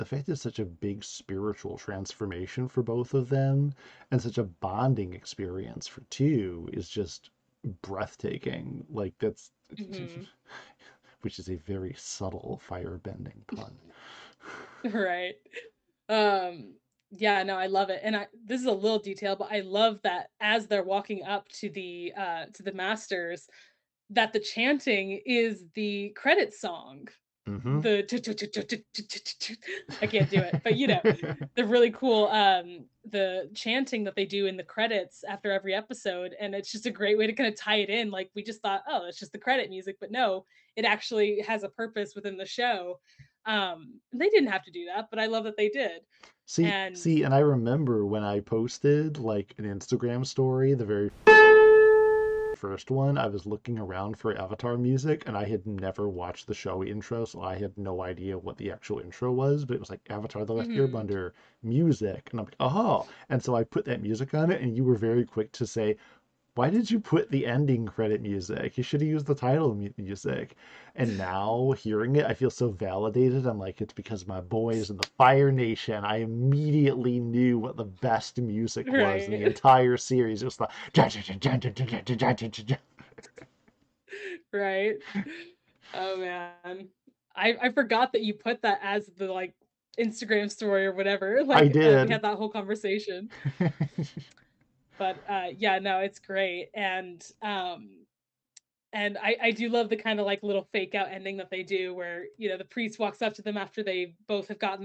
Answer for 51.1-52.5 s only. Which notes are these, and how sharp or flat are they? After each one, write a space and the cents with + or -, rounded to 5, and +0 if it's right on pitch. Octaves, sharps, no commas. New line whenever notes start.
A4 -25